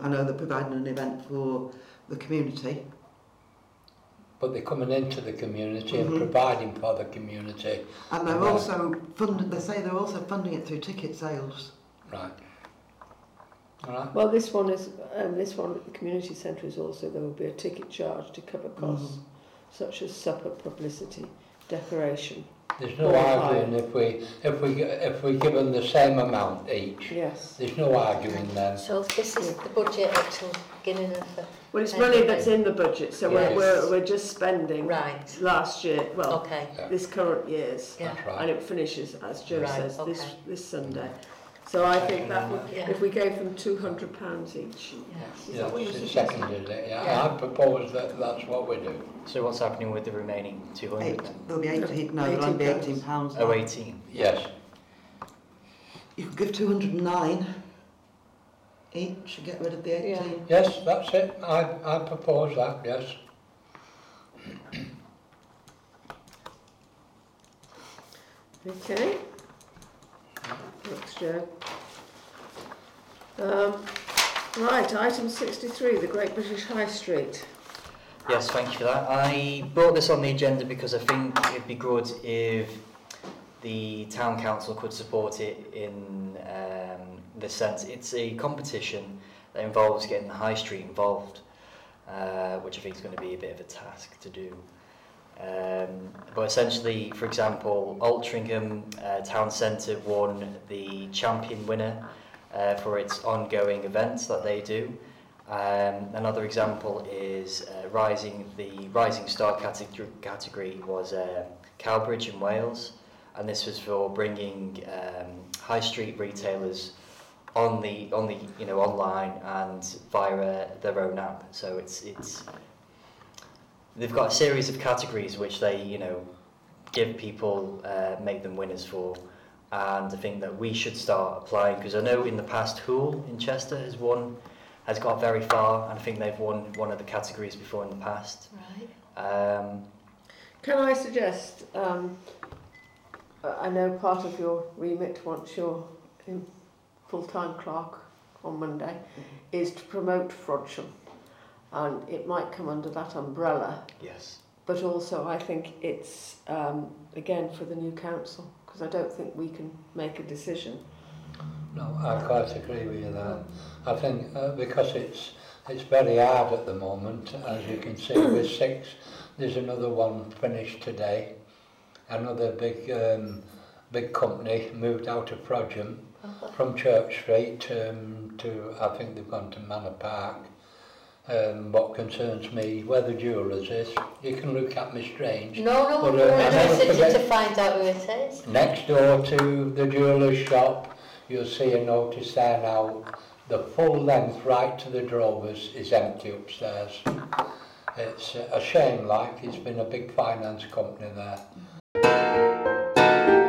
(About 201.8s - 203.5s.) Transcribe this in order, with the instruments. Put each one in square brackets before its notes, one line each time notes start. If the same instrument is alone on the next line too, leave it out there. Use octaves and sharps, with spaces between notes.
[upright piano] A#4
[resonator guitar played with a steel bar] F3 A#3 D#4 F#4 A4 [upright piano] B4
[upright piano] A#4
C5
[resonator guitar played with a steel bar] F3 A#3 D#4 F#4 A4 [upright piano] B4
[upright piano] G4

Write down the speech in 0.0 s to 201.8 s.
I know they're providing an event for the community. But they're coming into the community and Mhm. providing for the community. And they're Right. also funded, they say they're also funding it through ticket sales. Right. All right. Well, this one is, um, this one at the community centre is also, there will be a ticket charge to cover costs such as supper, publicity, decoration. There's no well, arguing if we if we if we give them the same amount each. Yes. There's no arguing then. So this is the budget up till beginning of the. Well, it's money that's in the budget, so yes. we're, we're just spending. Right. Last year, well, okay. Yeah. this current year's. Yeah. That's right. And it finishes as Joe right, says okay. this this Sunday. So I think that would, Yeah. if we gave them two hundred pounds each. Yes. Is Yeah, that what you're it's suggesting? seconded it. Yeah. Yeah. I propose that that's what we do. So what's happening with the remaining 200 Eight, then? there'll be 18, no, there'll only be 18 pounds. Oh, 18. Yes. You could give 209 each and get rid of the 18. Yes, that's it. I I propose that. Yes. Okay. Thanks, Joe. Um, right, item sixty-three, the Great British High Street. Yes, thank you for that. I brought this on the agenda because I think it'd be good if the town council could support it in um, the sense it's a competition that involves getting the high street involved, uh, which I think is going to be a bit of a task to do. Um, but essentially, for example, Altrincham uh, Town Centre won the champion winner uh, for its ongoing events that they do. Um, another example is uh, rising. The rising star category, category was uh, Cowbridge in Wales, and this was for bringing um, high street retailers on the on the you know online and via uh, their own app. So it's it's they've got a series of categories which they you know give people uh, make them winners for. And I think that we should start applying because I know in the past Hoole in Chester has won has got very far, and I think they've won one of the categories before in the past. Right. Um, Can I suggest, um, I know part of your remit once you're in full-time clerk on Monday is to promote Frodsham. And it might come under that umbrella, yes. But also I think it's, um, again, for the new council, because I don't think we can make a decision. No, I quite agree with you there. I think uh, because it's it's very hard at the moment, as you can see with six. There's another one finished today. Another big um, big company moved out of Frodsham from Church Street um, to I think they've gone to Manor Park. Um, what concerns me, where the jewellers is, you can look at me strange. No, no, Well, we're uh, I never interested forget- to find out who it is. Next door to the jeweller's shop, you'll see a notice there now. The full length right to the drovers is empty upstairs. It's a shame, like it's been a big finance company there.